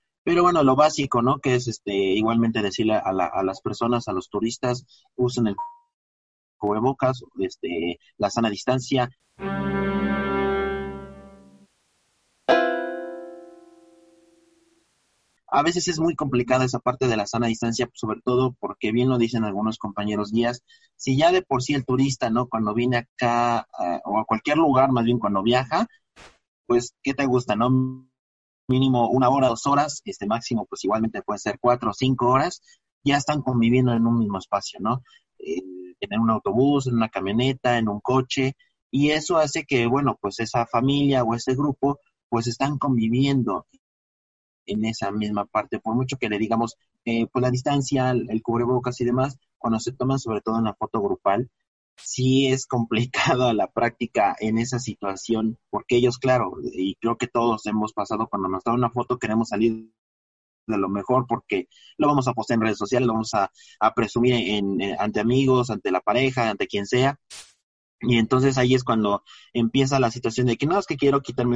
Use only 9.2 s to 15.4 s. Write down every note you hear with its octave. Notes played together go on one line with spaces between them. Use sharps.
C#2 G3
C4 E4 F4 B4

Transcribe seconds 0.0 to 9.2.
Pero bueno, lo básico, ¿no? Que es este igualmente decirle a, la, a las personas, a los turistas, usen el cubrebocas, este, la sana distancia.